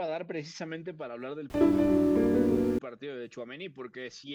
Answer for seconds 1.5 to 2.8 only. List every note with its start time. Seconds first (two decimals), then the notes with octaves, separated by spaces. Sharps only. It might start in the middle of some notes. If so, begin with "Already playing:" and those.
1.54 D4
1.60 G2 E4
1.78 D4
1.88 F#3
2.15 G2 A#3
2.34 B3
2.43 F#3
2.52 B3